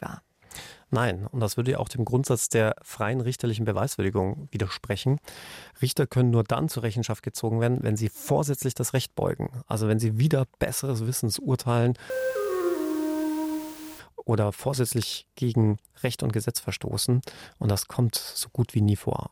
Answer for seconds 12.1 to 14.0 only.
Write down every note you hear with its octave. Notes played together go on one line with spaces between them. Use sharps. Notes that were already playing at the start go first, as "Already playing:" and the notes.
Already playing: C5
G#4
F#4
F4
D#4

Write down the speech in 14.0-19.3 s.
oder vorsätzlich gegen Recht und Gesetz verstoßen. Und das kommt so gut wie nie vor.